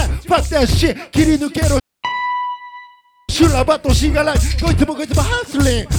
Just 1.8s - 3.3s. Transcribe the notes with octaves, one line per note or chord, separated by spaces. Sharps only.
B5